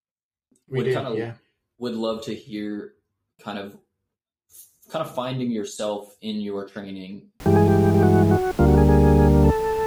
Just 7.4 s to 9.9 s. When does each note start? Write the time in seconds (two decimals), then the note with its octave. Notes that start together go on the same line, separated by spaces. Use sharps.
7.46 G2 E3 G#3 G4
7.56 G#4
7.68 G4
7.94 G4
8.03 F#4
8.31 F#4
8.59 D2 D3 G3 A#3 F4
8.68 F#4
8.78 G#4
8.88 G#4
9.44 A4